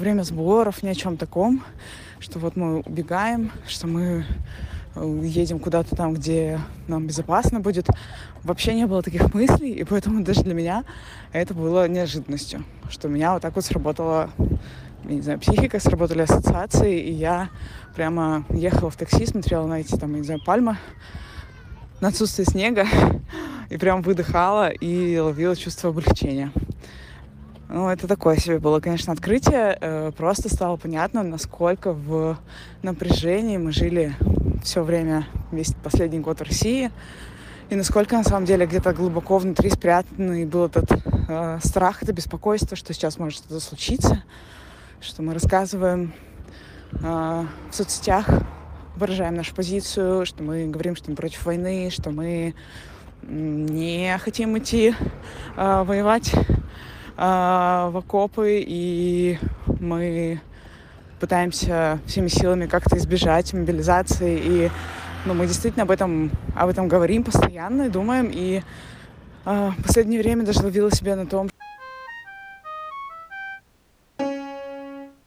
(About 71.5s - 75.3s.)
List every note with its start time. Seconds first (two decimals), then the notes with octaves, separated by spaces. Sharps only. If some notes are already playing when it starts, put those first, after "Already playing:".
71.61 G#5
71.79 C5
72.07 A#5
72.26 G5
72.65 D#5
72.91 C#6
73.10 E5
73.31 G5
74.19 C#4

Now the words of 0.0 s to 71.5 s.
время сборов, ни о чем таком, что вот мы убегаем, что мы э, едем куда-то там, где нам безопасно будет. Вообще не было таких мыслей, и поэтому даже для меня это было неожиданностью, что меня вот так вот сработала, я не знаю, психика, сработали ассоциации, и я прямо ехала в такси, смотрела на эти там, я не знаю, пальмы, на отсутствие снега, и прям выдыхала и ловила чувство облегчения. Ну, это такое себе было, конечно, открытие. Э, просто стало понятно, насколько в напряжении мы жили все время, весь последний год в России. И насколько, на самом деле, где-то глубоко внутри спрятанный был этот э, страх, это беспокойство, что сейчас может что-то случиться, что мы рассказываем э, в соцсетях, выражаем нашу позицию, что мы говорим, что мы против войны, что мы не хотим идти э, воевать э, в окопы, и мы пытаемся всеми силами как-то избежать мобилизации. И ну, мы действительно об этом, об этом говорим постоянно и думаем. И э, в последнее время даже ловила себя на том,